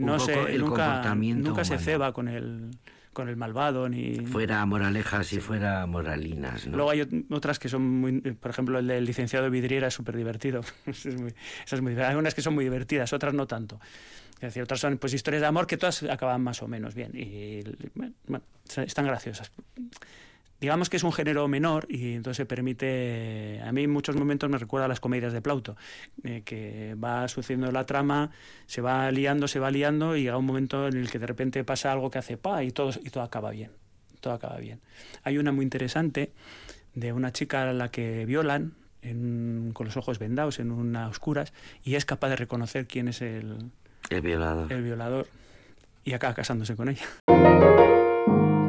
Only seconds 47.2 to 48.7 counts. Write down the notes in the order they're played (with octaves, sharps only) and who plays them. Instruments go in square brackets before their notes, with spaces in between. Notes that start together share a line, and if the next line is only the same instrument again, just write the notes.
[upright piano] F2 D#3 F4 A#4
A#4 D#5
G#4 C#5
F4 A#4
G#2 D#3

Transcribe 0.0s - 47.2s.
no un poco el nunca, comportamiento Nunca se ceba con el con el malvado ni fuera moralejas y fuera moralinas luego hay otras que son muy por ejemplo el del licenciado Vidriera es súper divertido es muy, es muy, hay unas que son muy divertidas otras no tanto. Es decir otras son pues historias de amor que todas acaban más o menos bien. Y bueno, están graciosas digamos que es un género menor y entonces permite, a mí en muchos momentos me recuerda a las comedias de Plauto, eh, que va sucediendo la trama, se va liando, se va liando y llega un momento en el que de repente pasa algo que hace pa y todo, y todo acaba bien, todo acaba bien. Hay una muy interesante de una chica a la que violan con los ojos vendados en una oscuras y es capaz de reconocer quién es el, el violador. El violador y acaba casándose con ella,